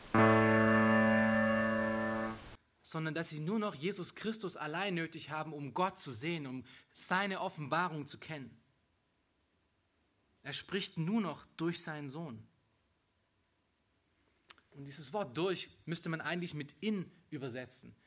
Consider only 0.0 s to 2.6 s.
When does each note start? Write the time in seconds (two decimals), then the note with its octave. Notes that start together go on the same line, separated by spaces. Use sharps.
0.14 A2 A3 C#5 D5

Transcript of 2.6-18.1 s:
sondern dass sie nur noch Jesus Christus allein nötig haben, um Gott zu sehen, um seine Offenbarung zu kennen. Er spricht nur noch durch seinen Sohn. Und dieses Wort durch müsste man eigentlich mit in übersetzen.